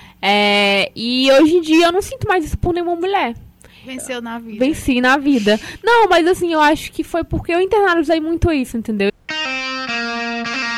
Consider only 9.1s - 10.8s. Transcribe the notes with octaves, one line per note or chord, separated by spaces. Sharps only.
D#4
C4
A#3
A#3
C4
A#3